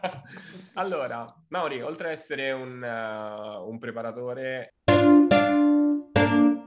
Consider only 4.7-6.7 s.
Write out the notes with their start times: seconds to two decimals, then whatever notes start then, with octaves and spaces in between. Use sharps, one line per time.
4.88 D4 F4
5.31 D4 F4
6.16 A#3 D4